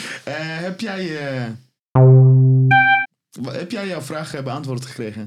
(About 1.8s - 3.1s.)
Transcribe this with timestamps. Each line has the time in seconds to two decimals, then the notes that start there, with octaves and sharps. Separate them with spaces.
1.95 C3
2.71 G5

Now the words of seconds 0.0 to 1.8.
eh, heb, jij, eh,